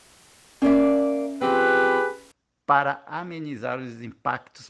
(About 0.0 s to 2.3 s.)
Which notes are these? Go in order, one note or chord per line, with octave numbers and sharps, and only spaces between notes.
A#3 C#4 D5 E5 F5
F3 C4 G4 G#4 B4